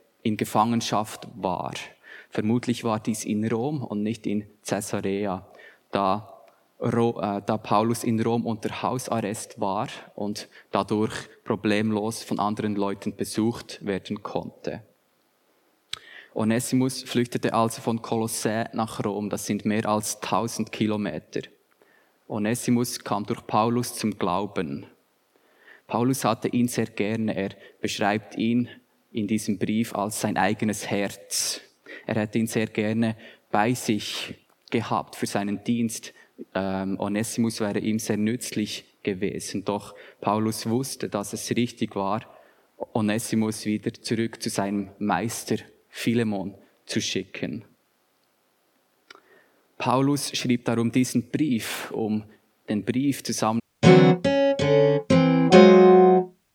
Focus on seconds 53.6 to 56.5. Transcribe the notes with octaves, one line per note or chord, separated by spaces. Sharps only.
D3 E3 F#3 C4 D4 F#4
C#4
D3 C#4
E3 C4
F#3 G#3 F4 F#4 C5 D#5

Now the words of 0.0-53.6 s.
in Gefangenschaft war. Vermutlich war dies in Rom und nicht in Caesarea. da, da Paulus in Rom unter Hausarrest war und dadurch problemlos von anderen Leuten besucht werden konnte. Onesimus flüchtete also von Kolossä nach Rom, das sind mehr als 1000 Kilometer. Onesimus kam durch Paulus zum Glauben. Paulus hatte ihn sehr gerne, er beschreibt ihn in diesem Brief als sein eigenes Herz. Er hätte ihn sehr gerne bei sich gehabt für seinen Dienst. Ähm, Onesimus wäre ihm sehr nützlich gewesen. Doch Paulus wusste, dass es richtig war, Onesimus wieder zurück zu seinem Meister Philemon zu schicken. Paulus schrieb darum diesen Brief, um den Brief zusammen